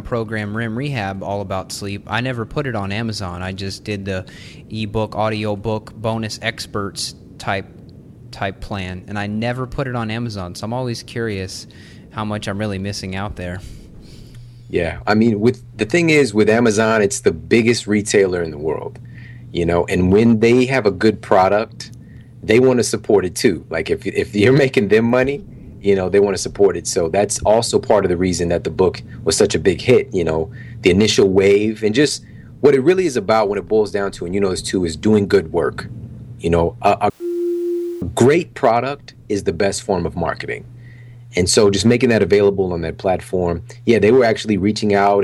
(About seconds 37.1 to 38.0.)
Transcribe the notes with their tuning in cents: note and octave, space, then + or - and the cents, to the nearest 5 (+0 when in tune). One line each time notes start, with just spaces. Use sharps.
F4 -10